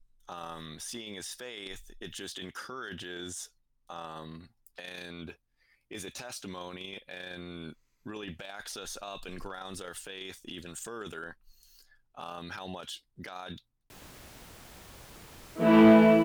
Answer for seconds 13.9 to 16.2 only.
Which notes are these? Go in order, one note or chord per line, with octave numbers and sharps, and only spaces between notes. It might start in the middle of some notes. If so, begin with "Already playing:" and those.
E3 A3 E4